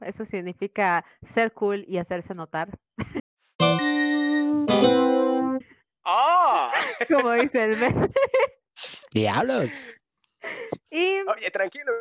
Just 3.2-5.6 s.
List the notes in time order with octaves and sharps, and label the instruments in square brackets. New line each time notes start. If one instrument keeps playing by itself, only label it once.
[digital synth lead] E3 [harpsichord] C5 F#5 D6 [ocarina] D5
[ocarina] D4 [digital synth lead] A#6
[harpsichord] G#2 B3 G4 [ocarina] D#5
[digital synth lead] C4 [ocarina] E4 [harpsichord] B4 F#5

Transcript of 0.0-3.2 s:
Eso significa ser cool y hacerse notar.